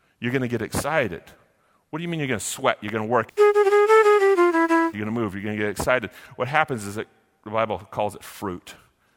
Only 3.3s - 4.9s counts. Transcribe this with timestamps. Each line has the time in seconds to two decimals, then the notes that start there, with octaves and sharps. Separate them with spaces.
3.38 G#4
3.54 G#4
3.65 G4
3.70 G#4
3.88 A4
4.04 G#4
4.20 G4
4.36 F4
4.53 E4
4.69 E4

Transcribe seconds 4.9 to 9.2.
You're going to move. You're going to get excited. What happens is that the Bible calls it fruit.